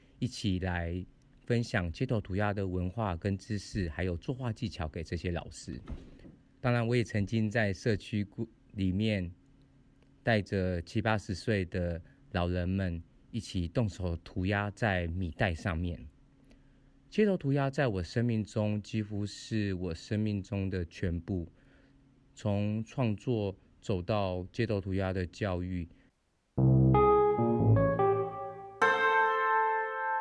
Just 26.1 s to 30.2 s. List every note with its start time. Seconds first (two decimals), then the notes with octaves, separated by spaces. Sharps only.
26.58 C2
26.94 G#4
27.38 A#2
27.59 A1
27.76 C#5
27.99 G4
28.82 A4 C5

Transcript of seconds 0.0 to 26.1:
一起来。分享街头涂鸦的文化跟知识，还有作画技巧给这些老师。当然，我也曾经在社区里面带着七八十岁的老人们一起动手涂鸦在米袋上面。街头涂鸦在我生命中几乎是我生命中的全部。从创作走到街头涂鸦的教育，